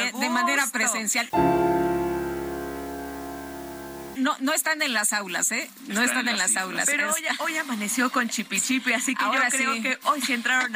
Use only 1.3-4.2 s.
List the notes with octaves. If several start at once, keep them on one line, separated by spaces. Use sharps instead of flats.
C#2 F3 E4 F5 A5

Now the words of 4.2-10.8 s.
No, no están en las aulas, ¿eh? No están, en las, aulas. Pero hoy, hoy, amaneció con chipi chipi, así que yo creo que hoy sí entraron